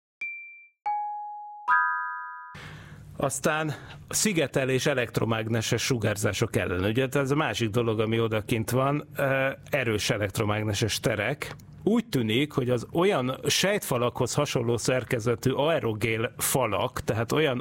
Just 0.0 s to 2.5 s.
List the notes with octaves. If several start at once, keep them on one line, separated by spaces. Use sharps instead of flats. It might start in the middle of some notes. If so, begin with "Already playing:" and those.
D7
G#5
B5 D#6 F6 G6 G#6